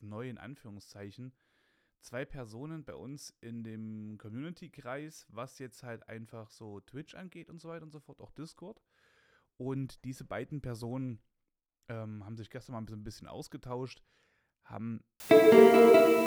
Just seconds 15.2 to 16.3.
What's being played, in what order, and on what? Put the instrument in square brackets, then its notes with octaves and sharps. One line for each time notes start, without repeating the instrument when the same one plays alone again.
[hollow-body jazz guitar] E4 [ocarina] A4
[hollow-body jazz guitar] A#3 [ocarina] G4
[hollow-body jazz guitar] E4 [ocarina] A#4
[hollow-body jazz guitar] E4